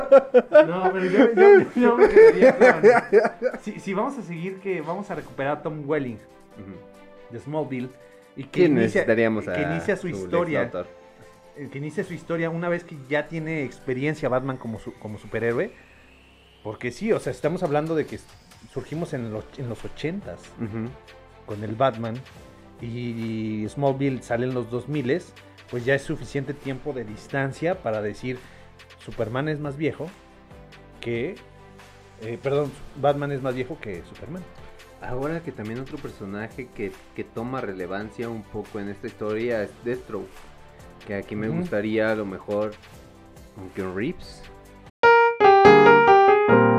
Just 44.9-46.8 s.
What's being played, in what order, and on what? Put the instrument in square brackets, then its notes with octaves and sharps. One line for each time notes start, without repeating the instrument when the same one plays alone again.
[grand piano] A#4
G#4
G4
D3 G3 A#3 G#4
A#4
G4
G#4
A#2 G3 C4 A#4